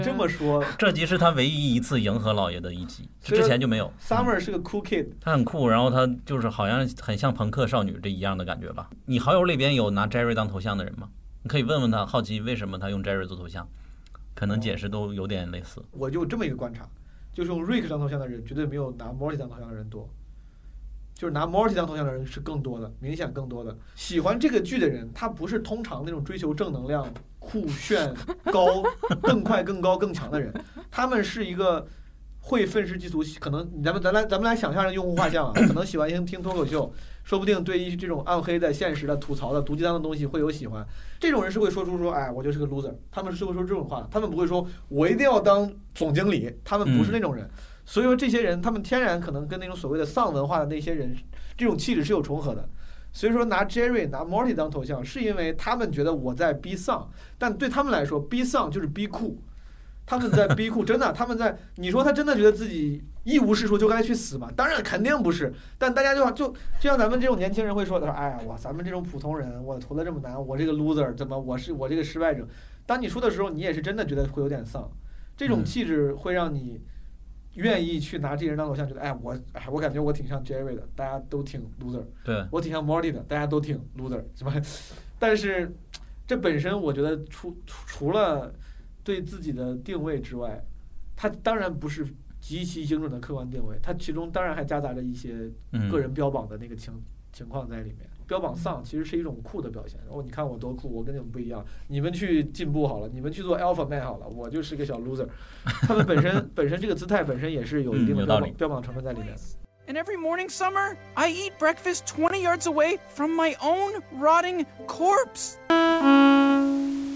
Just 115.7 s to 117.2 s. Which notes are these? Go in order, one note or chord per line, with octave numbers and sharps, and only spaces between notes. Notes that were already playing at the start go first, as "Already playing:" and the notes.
Already playing: E4
C#4